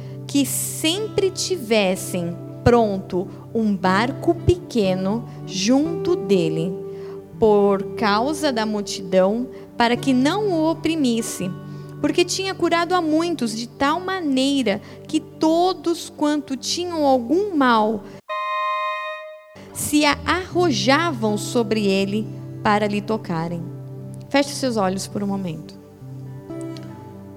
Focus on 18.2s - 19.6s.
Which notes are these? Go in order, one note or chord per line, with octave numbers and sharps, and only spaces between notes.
D#5 C6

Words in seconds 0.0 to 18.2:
que sempre tivessem pronto um barco pequeno junto dele, por causa da multidão, para que não o oprimisse, porque tinha curado a muitos de tal maneira que todos quanto tinham algum mal